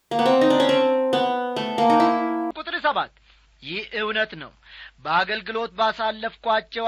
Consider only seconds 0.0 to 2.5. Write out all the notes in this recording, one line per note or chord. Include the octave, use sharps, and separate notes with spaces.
A#3
B3
C4
D#4
D4
C#4
C4
B3
A3
A#3
D#4
E4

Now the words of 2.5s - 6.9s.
ቁጥር ሰባት። ይህ እውነት ነው በአገልግሎት ባሳለፍኳቸው